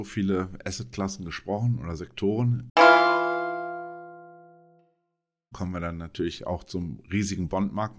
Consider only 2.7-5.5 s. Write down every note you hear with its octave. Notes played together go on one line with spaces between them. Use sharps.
E3 E4 F4